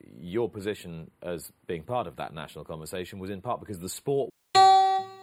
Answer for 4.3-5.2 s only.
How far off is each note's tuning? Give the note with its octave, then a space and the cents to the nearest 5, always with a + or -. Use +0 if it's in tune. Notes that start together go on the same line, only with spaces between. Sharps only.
G4 -40